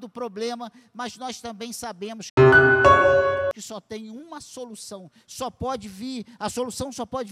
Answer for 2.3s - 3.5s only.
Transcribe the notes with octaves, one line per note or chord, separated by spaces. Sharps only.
C3
F#6
C#5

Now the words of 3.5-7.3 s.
que só tem uma solução. Só pode vir, a solução só pode